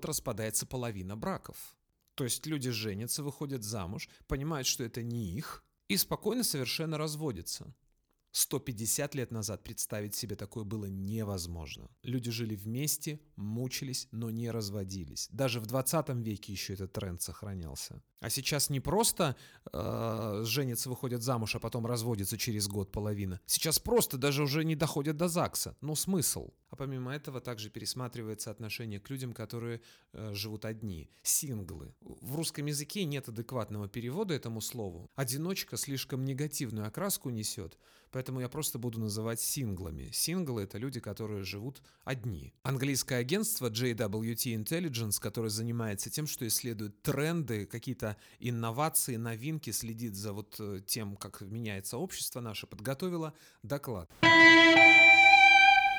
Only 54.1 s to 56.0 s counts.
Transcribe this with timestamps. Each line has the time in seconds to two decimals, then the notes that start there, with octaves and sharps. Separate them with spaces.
54.23 E4 E5
54.77 G5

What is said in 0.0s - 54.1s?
распадается половина браков? То есть люди женятся, выходят замуж, понимают, что это не их, и спокойно совершенно разводятся. 150 лет назад представить себе такое было невозможно. Люди жили вместе, мучились, но не разводились. Даже в 20 веке еще этот тренд сохранялся. А сейчас не просто э, женятся, выходят замуж, а потом разводятся через год половина. Сейчас просто даже уже не доходят до ЗАГСа. Ну смысл? А помимо этого также пересматривается отношение к людям, которые э, живут одни. Синглы. В русском языке нет адекватного перевода этому слову. Одиночка слишком негативную окраску несет, поэтому я просто буду называть синглами. Синглы— это люди, которые живут одни. Английское агентство JWT Intelligence, которое занимается тем, что исследует тренды, какие-то какие-то инновации, новинки, следит за вот э, тем, как меняется общество наше, подготовила доклад.